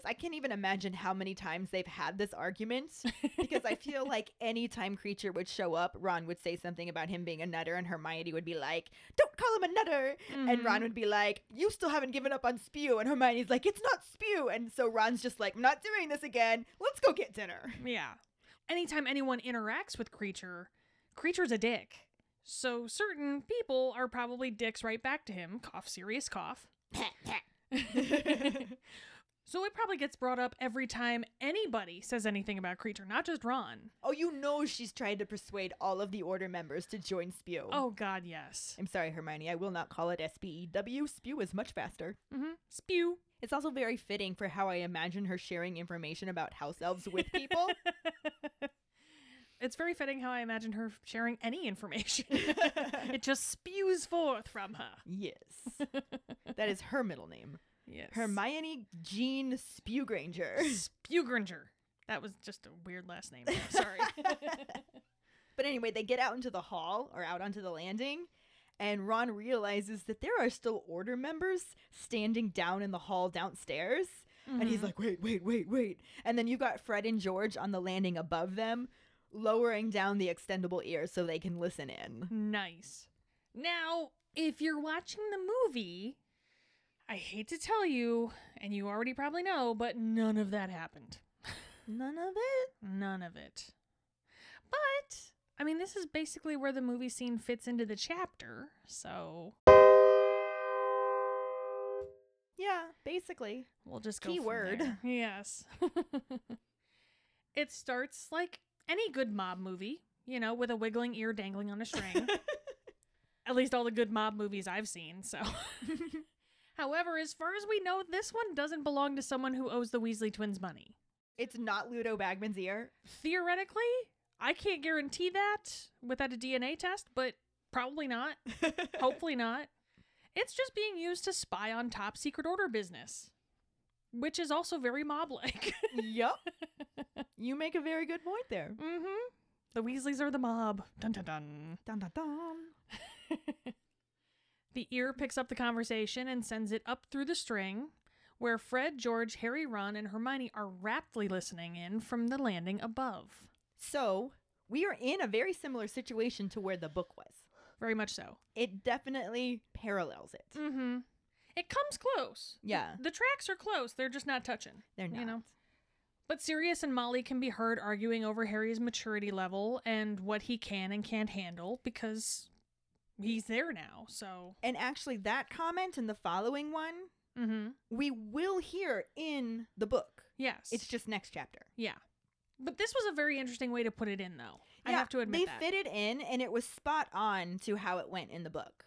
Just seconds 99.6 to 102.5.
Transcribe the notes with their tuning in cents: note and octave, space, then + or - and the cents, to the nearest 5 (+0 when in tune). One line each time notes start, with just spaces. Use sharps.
G4 +30 C5 -35 D#5 +0